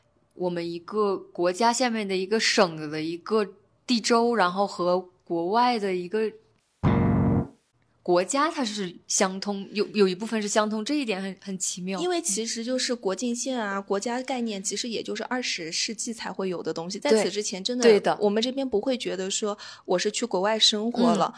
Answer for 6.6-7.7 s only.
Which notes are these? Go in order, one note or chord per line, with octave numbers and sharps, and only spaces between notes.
G#1 C#2 F#2 A#2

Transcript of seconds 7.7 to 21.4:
国家，它是相通，有有一部分是相通，这一点很很奇妙。因为其实就是国境线啊，国家概念，其实也就是二十世纪才会有的东西。在此之前，真的，对的，我们这边不会觉得说我是去国外生活了。